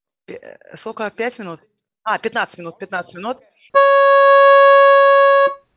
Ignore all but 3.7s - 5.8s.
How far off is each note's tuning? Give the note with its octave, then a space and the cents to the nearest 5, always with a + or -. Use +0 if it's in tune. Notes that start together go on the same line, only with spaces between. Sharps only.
C#5 +0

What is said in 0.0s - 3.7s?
Сколько? Пять минут? А, 15 минут, 15 минут.